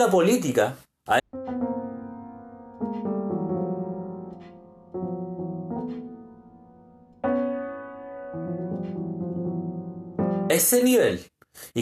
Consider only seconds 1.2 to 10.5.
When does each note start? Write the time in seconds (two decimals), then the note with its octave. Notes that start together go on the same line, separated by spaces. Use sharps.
1.33 C4
1.47 B3
1.61 A#3 C4
2.80 G#3 A#3
3.05 G3 A3
3.30 E3 F#3
3.49 F#3
3.55 F3
4.94 F#3
5.02 F3
5.39 E3 F#3
5.70 A#3
5.76 A3 B3
7.24 B3 C#4
8.33 E3
8.46 F3
8.59 F#3
8.71 F3 G3
8.95 E3 F#3
9.20 F3
9.28 F#3
9.36 F3
9.45 E3 F#3
10.19 F3 G3